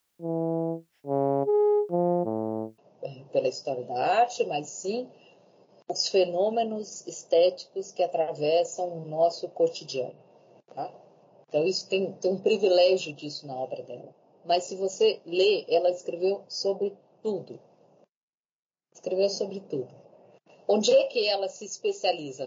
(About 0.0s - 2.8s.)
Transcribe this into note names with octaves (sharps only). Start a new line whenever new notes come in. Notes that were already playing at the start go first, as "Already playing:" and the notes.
E3
C#3
G#4
F3
A2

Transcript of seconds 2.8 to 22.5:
é, pela história da arte, mas sim os fenômenos estéticos que atravessam o nosso cotidiano. Tá? Então, isso tem, tem um privilégio disso na obra dela. Mas se você lê, ela escreveu sobre tudo. Escreveu sobre tudo. Onde é que ela se especializa?